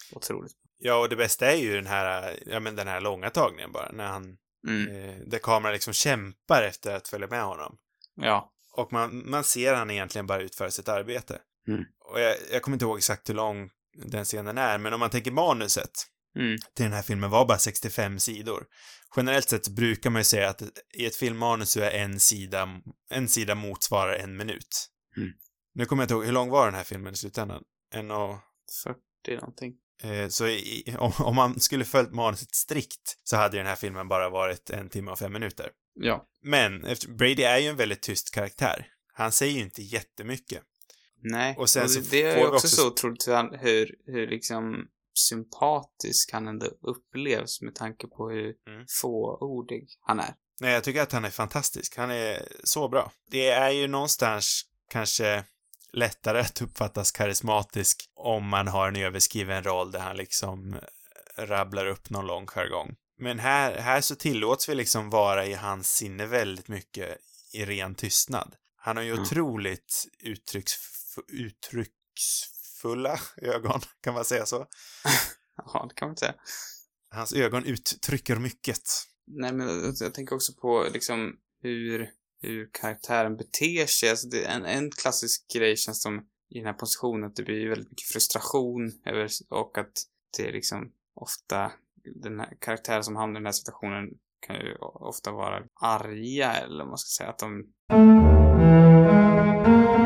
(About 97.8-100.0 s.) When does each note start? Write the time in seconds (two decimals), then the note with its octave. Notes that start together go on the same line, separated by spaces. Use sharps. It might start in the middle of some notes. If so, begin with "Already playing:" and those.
97.90 A3
98.23 D#2
98.56 E3
99.09 G#3
99.64 A#3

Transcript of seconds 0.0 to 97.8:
otroligt Ja, och det bästa är ju den här, ja men den här långa tagningen bara, när han, mm. eh, där kameran liksom kämpar efter att följa med honom. Ja. Och man, man ser han egentligen bara utföra sitt arbete. Mm. Och jag, jag kommer inte ihåg exakt hur lång den scenen är, men om man tänker manuset Mm. till den här filmen var bara 65 sidor. Generellt sett brukar man ju säga att i ett filmmanus så är en sida, en sida motsvarar en minut. Mm. Nu kommer jag inte ihåg, hur lång var den här filmen i slutändan? En och 40 någonting. Eh, Så i, om, om man skulle följt manuset strikt så hade den här filmen bara varit en timme och fem minuter. Ja. Men efter, Brady är ju en väldigt tyst karaktär. Han säger ju inte jättemycket. Nej, Och sen det, så det är också, också- så otroligt hur, hur liksom sympatisk han ändå upplevs med tanke på hur Mm. fåordig han är. Nej, jag tycker att han är fantastisk. Han är så bra. Det är ju någonstans kanske lättare att uppfattas karismatisk om man har en överskriven roll där han liksom rabblar upp någon lång jargong. Men här, här så tillåts vi liksom vara i hans sinne väldigt mycket i ren tystnad. Han har ju Mm. otroligt uttrycks, uttrycksfulla ögon, kan man säga så? Ja, det kan man säga. Hans ögon uttrycker mycket. Nej, men jag tänker också på liksom hur, hur karaktären beter sig. Alltså det är en, en klassisk grej känns som i den här positionen att det blir väldigt mycket frustration över, och att det är liksom ofta den här karaktären som hamnar i den här situationen kan ju ofta vara arga eller vad man ska säga att de,